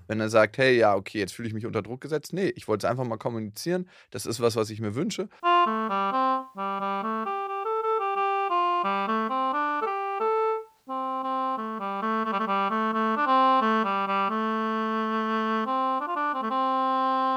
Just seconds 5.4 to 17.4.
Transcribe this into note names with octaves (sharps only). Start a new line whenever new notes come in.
F4
A3
G3
C4
G3
G3
A3
G4
G4
A4
A4
G4
G4
F4
G3
A3
C4
D4
A4
G4
A4
C4
C4
A3
G3
A3
A3
G3
A3
G3
A3
A3
D4
C4
A3
G3
G3
A3
C4
D4
F4
D4
C4
A3
C4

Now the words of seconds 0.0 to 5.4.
Wenn er sagt, hey, ja, okay, jetzt fühle ich mich unter Druck gesetzt. Nee, ich wollte es einfach mal kommunizieren. Das ist was, was ich mir wünsche.